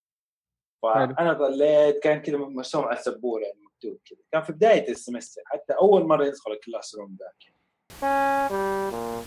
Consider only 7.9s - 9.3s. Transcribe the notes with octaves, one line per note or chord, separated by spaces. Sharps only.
C#4
G3
A#2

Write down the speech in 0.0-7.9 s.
فأنا ضليت كان كذا مرسوم على السبورة يعني مكتوب كذا كان في بداية ال semester حتى أول مرة يدخل ال classroom ذاك.